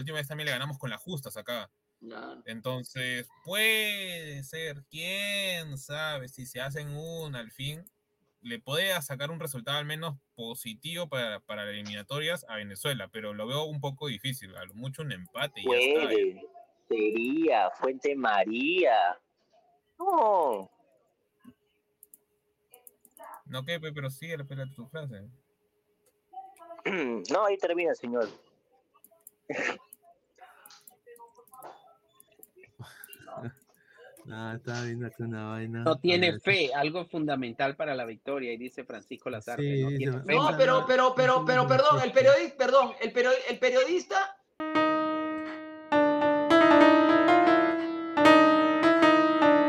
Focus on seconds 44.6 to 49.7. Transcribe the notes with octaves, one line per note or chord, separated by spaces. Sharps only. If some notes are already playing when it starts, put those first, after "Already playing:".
Already playing: D#4
D#4
D4
D4
E4
D#4
D4
D#4
E4
F4
E4
D4
D#4
E4
D#4
D4